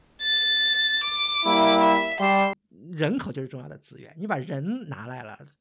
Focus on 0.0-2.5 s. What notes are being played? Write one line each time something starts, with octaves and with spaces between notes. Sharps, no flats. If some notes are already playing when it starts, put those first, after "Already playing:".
A6
D6
G3 A#3 E4
E5
G3 G4 C6 E6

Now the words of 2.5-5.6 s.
人口就是重要的资源，你把人拿来了，